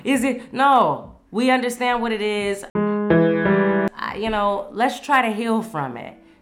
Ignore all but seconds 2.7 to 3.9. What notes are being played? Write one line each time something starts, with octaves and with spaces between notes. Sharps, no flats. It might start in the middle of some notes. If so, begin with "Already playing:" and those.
G#3
E3
G3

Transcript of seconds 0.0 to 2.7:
Is it No. We understand what it is.